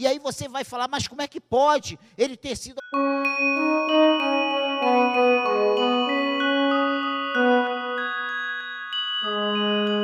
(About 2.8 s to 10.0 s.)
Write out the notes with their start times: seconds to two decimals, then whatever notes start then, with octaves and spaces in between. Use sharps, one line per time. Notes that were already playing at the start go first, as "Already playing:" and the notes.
Already playing: F#6
2.94 C#4 C#6
3.25 D#7
3.57 D#4 D#7
3.88 D#4 F#7
4.19 C#4 D#7
4.51 C#4 D#7
4.82 B3 D#7
5.14 B3 D#7
5.45 G#3 C#6
5.77 B3 F#7
6.08 C#4 B6
6.40 F#6
6.71 D#6
7.03 D#6
7.35 B3 F#6
7.67 F#6
7.98 G#6
8.29 G#6
8.61 G#6
8.93 F#7
9.24 G#3 D#6
9.55 D#7
9.87 F#7